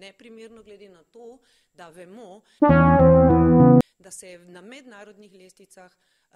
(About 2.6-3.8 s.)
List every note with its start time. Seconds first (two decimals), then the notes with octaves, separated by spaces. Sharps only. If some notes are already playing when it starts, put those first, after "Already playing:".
2.62 D4
2.69 E2 C#4
2.99 E2 C4
3.29 E3 B3
3.60 C#3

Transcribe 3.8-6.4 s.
da se je na mednarodnih lestvicah eh,